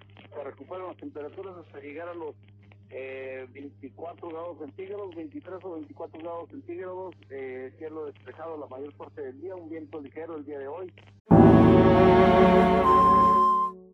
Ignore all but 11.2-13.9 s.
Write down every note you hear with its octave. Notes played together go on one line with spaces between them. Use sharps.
A1 D#2 A2 F#3 A3 B3
F5
C6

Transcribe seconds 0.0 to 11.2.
se recuperen las temperaturas hasta llegar a los eh, 24 grados centígrados, 23 o 24 grados centígrados. Eh, cielo despejado la mayor parte del día, un viento ligero el día de hoy.